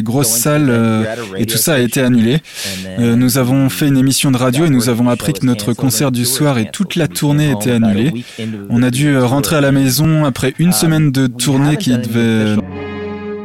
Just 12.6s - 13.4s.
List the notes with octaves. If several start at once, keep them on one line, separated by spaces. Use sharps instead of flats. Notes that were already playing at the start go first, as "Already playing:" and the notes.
Already playing: F#2 D3
G#3 G#4